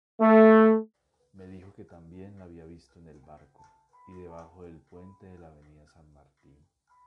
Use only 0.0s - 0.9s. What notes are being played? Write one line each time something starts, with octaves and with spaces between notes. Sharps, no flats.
A3